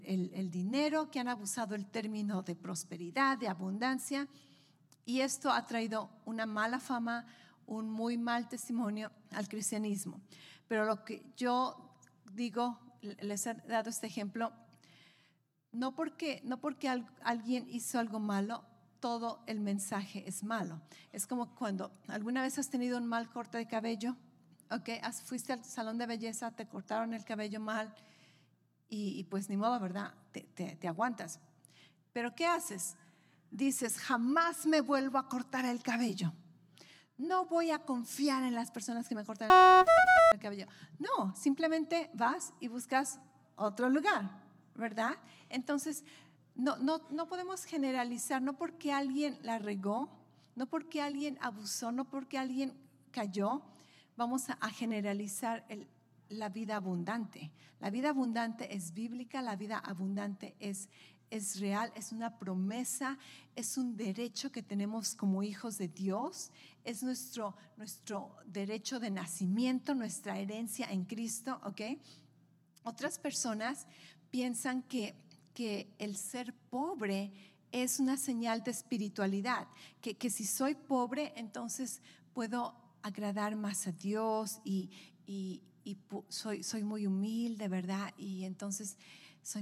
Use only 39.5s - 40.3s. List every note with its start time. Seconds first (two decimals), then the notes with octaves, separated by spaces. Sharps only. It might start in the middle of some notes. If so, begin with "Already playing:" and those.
Already playing: F#4
39.88 E5
39.97 F#5
40.07 F#5
40.16 E5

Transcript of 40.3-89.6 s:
el cabello. No, simplemente vas y buscas otro lugar, ¿verdad? Entonces, no, no, no podemos generalizar, no porque alguien la regó, no porque alguien abusó, no porque alguien cayó, vamos a, generalizar la vida abundante. La vida abundante es bíblica, la vida abundante es es real, es una promesa, es un derecho que tenemos como hijos de Dios, es nuestro, nuestro derecho de nacimiento, nuestra herencia en Cristo, ¿ok? Otras personas piensan que, que el ser pobre es una señal de espiritualidad, que, que si soy pobre, entonces puedo agradar más a Dios y, y, y soy, soy muy humilde, ¿verdad? Y entonces soy